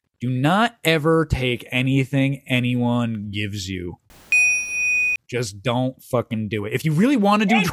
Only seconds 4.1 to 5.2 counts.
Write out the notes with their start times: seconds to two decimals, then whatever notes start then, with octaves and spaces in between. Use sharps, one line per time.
4.32 D#7